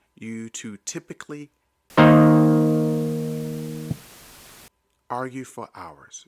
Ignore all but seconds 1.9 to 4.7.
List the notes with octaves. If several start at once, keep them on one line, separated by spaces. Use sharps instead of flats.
D#3 A#3 D#4 C5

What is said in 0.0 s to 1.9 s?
you two typically